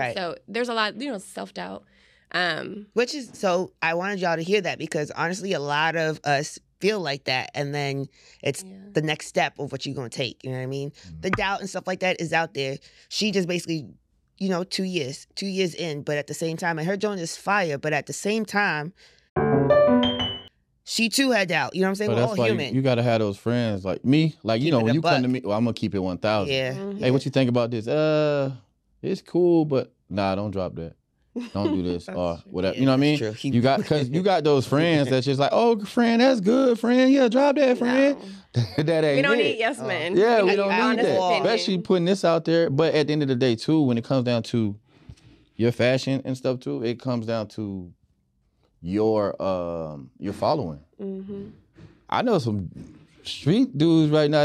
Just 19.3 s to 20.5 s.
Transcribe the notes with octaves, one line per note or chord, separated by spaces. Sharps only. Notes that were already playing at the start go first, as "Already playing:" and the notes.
D2
C#3
D5
B3
G7
F#7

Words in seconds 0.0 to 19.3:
Mm. Right. So there's a lot, you know, self doubt. Um, Which is so I wanted y'all to hear that because honestly, a lot of us feel like that, and then it's Yeah. the next step of what you're gonna take. You know what I mean? The doubt and stuff like that is out there. She just basically, you know, two years, two years in, but at the same time, and her joint is fire, but at the same time,